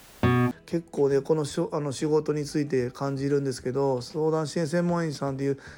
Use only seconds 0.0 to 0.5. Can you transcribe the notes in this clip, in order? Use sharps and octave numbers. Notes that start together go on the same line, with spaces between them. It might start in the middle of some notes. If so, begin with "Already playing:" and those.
B2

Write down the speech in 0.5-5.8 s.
結構ねこのしょあの仕事について感じるんですけど相談支援専門員さんっていう